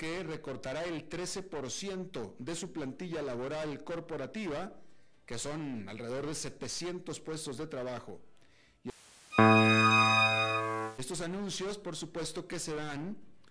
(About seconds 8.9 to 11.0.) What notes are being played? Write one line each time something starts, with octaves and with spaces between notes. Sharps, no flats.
A2 D#6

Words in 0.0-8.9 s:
que recortará el 13% de su plantilla laboral corporativa, que son alrededor de 700 puestos de trabajo. Y